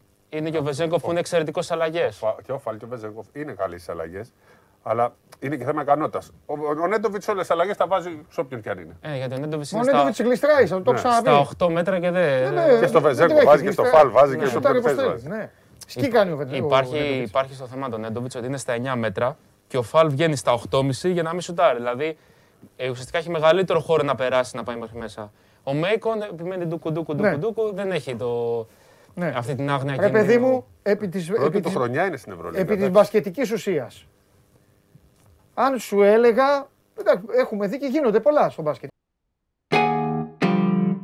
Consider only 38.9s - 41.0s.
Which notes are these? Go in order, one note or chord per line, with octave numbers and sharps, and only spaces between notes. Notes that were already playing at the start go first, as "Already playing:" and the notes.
D#2 G#4 F#5 G#5
D3 F3 G3 G4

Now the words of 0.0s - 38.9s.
είναι και ο Βεζέγκοφ που είναι εξαιρετικός στι αλλαγές. Φα- Και ο Φαλ και ο Βεζέγκοφ είναι καλοί στι αλλαγές. Αλλά είναι και θέμα ικανότητας. Ο, ο, ο Νέντοβιτς όλες τι αλλαγές τα βάζει σε όποιον κι αν είναι. Ε, γιατί ο Νέντοβιτς Ο είναι στα, Νέντοβιτς γλιστράει, θα το Ναι. ξαναπεί. στα 8 μέτρα και δεν. Ναι, ναι, Και στο δεν Βεζέγκο τρέχει, βάζει και στο γλιστράει. Φαλ βάζει και Ναι, στο σουτάρει ποιον όπως θες θέλει, βάζει. Ναι. Σκι κάνει ο Βεζέγκο. Υπάρχει, υπάρχει στο θέμα τον Νέντοβιτς ότι είναι στα 9 μέτρα και ο Φαλ βγαίνει στα 8,5 για να μην σουτάρει. Δηλαδή ε, ουσιαστικά έχει μεγαλύτερο χώρο να περάσει να πάει μέχρι μέσα. Ο Μέικον επιμένει ντούκου ντούκου Ναι. ντούκου ντούκου, δεν έχει το, Ναι. αυτή την άγνοια Ρε παιδί κινδύνου. μου, επί της, επί Πρώτη του της, χρονιά είναι στην Ευρωλίγα. επί της εντάξει. μπασκετικής ουσίας. Αν σου έλεγα, εντάξει, έχουμε δει και γίνονται πολλά στο μπάσκετ.